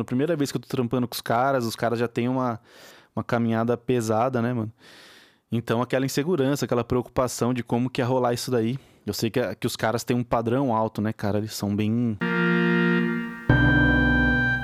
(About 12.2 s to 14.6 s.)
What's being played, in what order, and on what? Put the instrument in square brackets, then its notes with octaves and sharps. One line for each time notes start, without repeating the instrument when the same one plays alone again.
[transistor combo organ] F3 A#3
[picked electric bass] B1 B2 D3 [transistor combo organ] G5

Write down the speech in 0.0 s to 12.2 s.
Primeira vez que eu tô trampando com os caras, os caras já têm uma, uma caminhada pesada, né, mano? Então, aquela insegurança, aquela preocupação de como que ia rolar isso daí. Eu sei que, que os caras têm um padrão alto, né, cara? Eles são bem,